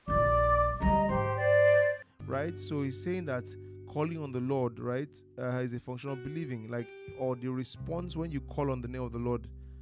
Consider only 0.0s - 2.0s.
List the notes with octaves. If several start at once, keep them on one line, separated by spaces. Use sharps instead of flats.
D#1 A#1 D5 D6
D2 G3 D#5 A#5
G#2 G4 C5 C6
C5 D5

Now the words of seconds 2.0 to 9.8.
Right? So he's saying that calling on the Lord, right, uh, is a function of believing. Like, or the response when you call on the name of the Lord,